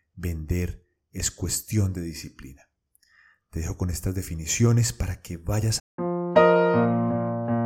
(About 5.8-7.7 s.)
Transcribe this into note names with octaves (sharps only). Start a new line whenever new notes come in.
F3
F3 A#4 D#5
A#2
A#2
A#2